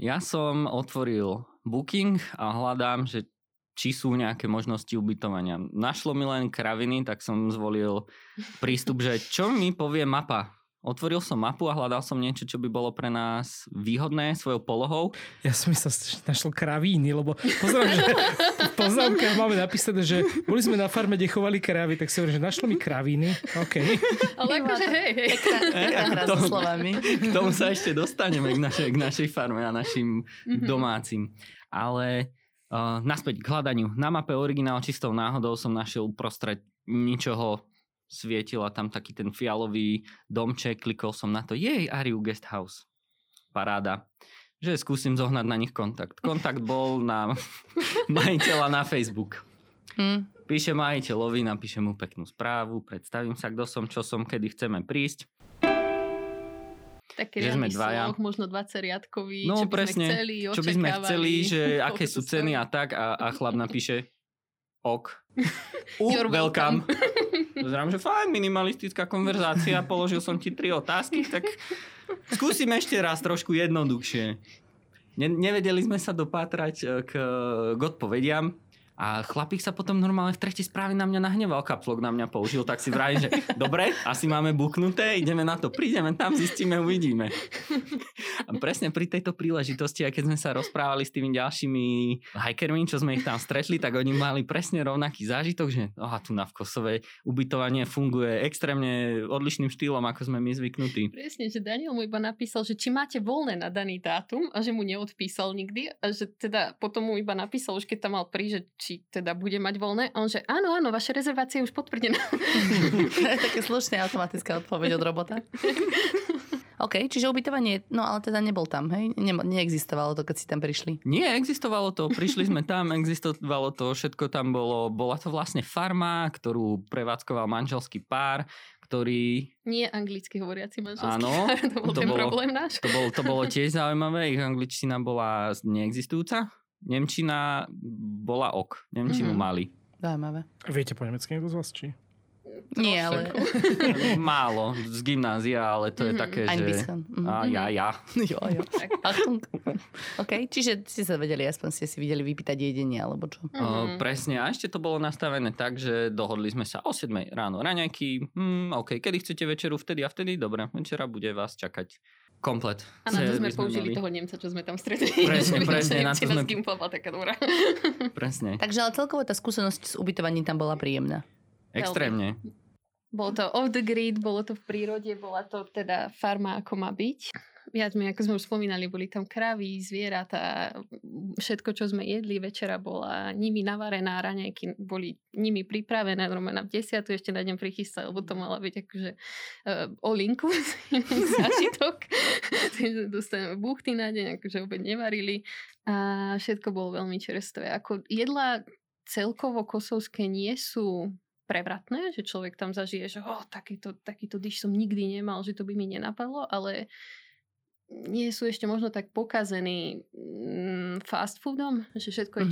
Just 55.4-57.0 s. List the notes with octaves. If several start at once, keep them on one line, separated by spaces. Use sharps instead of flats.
E4 G4